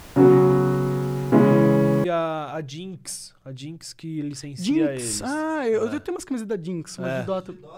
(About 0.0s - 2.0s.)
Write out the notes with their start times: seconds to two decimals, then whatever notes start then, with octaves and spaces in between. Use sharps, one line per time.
0.16 C#3 F#3 B3 F#4
1.32 C#3 E3 G#3 C#4 E4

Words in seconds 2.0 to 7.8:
e a, a Jinx. A Jinx que licencia Jinx. eles. Ah, eu, É. eu tenho umas camisetas da Jinx, mas É. do Dota.